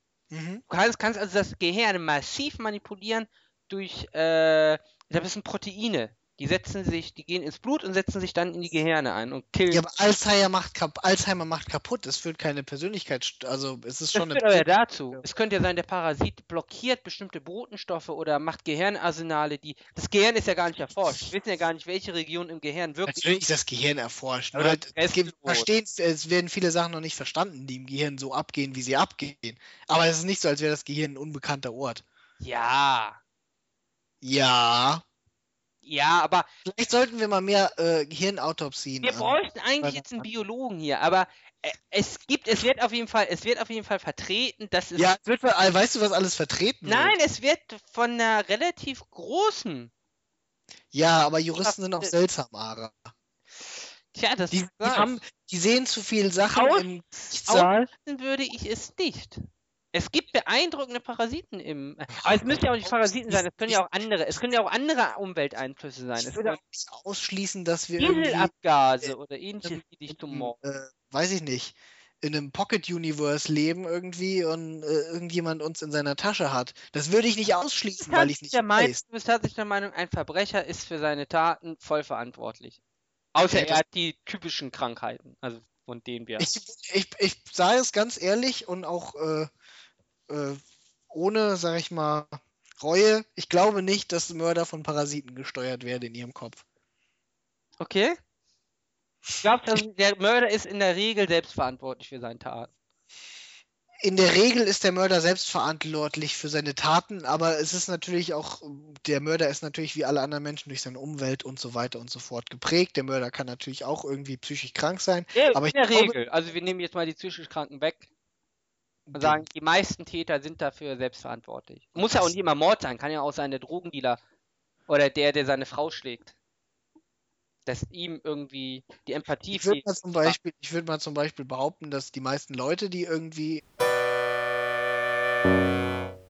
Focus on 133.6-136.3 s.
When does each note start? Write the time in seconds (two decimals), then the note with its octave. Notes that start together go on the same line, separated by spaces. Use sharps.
133.80 B2 B4 D5 G5
135.45 F#2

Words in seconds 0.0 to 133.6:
Mhm. Du kannst, kannst also das Gehirn massiv manipulieren durch, äh, das sind Proteine. Die setzen sich, die gehen ins Blut und setzen sich dann in die Gehirne ein und killen. Ja, aber Alzheimer macht, kap Alzheimer macht kaputt. Es führt keine Persönlichkeit, also es ist das schon führt eine aber ja dazu. Es könnte ja sein, der Parasit blockiert bestimmte Botenstoffe oder macht Gehirnarsenale, die. Das Gehirn ist ja gar nicht erforscht. Wir wissen ja gar nicht, welche Region im Gehirn wirklich. Natürlich ist das Gehirn erforscht. Aber das es, gibt, verstehen, es werden viele Sachen noch nicht verstanden, die im Gehirn so abgehen, wie sie abgehen. Aber es ist nicht so, als wäre das Gehirn ein unbekannter Ort. Ja. Ja. Ja, aber Vielleicht sollten wir mal mehr äh, Gehirnautopsien. wir ähm, bräuchten eigentlich jetzt einen Biologen hier. Aber äh, es gibt, es wird auf jeden Fall, es wird auf jeden Fall vertreten, dass es. Ja, es wird, äh, weißt du, was alles vertreten Nein, wird? es wird von einer relativ großen. Ja, aber Juristen sind auch seltsam, Ara. Tja, das Die, die, haben, die sehen zu viel Sachen Aus- im. Ausschließen würde ich es nicht. Es gibt beeindruckende Parasiten im. Aber es müssen ja auch nicht Parasiten sein, es können ja auch andere, es können ja auch andere Umwelteinflüsse sein. Ich würde auch nicht ausschließen, dass wir irgendwie, Dieselabgase oder ähnliches, die dich zum Mord. äh, weiß ich nicht, in einem Pocket-Universe leben irgendwie und äh, irgendjemand uns in seiner Tasche hat. Das würde ich nicht ausschließen, weil ich nicht der Meinung, weiß. du bist tatsächlich der Meinung, ein Verbrecher ist für seine Taten voll verantwortlich. Außer er hat die typischen Krankheiten, also von denen wir. Ich, ich, ich sage es ganz ehrlich und auch äh, äh, ohne, sag ich mal, Reue. Ich glaube nicht, dass Mörder von Parasiten gesteuert werden in ihrem Kopf. Okay? Du, also, der Mörder ist in der Regel selbstverantwortlich für seine Taten? In der Regel ist der Mörder selbst verantwortlich für seine Taten, aber es ist natürlich auch, der Mörder ist natürlich wie alle anderen Menschen durch seine Umwelt und so weiter und so fort geprägt. Der Mörder kann natürlich auch irgendwie psychisch krank sein. Ja, Aber in ich der glaube- Regel. Also wir nehmen jetzt mal die psychisch Kranken weg und sagen, die meisten Täter sind dafür selbstverantwortlich. Muss ja auch nicht immer Mord sein, kann ja auch sein der Drogendealer oder der, der seine Frau schlägt. Dass ihm irgendwie die Empathie Ich würde fehlt. mal, zum Beispiel, ich würd mal zum Beispiel behaupten, dass die meisten Leute, die irgendwie